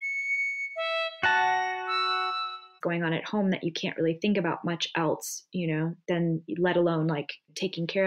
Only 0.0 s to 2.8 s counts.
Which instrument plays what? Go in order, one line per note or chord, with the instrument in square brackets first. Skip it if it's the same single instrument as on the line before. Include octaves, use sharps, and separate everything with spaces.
[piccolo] C#7
E5
[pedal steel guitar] F#4 F#5 A5 [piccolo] A#6
[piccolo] E6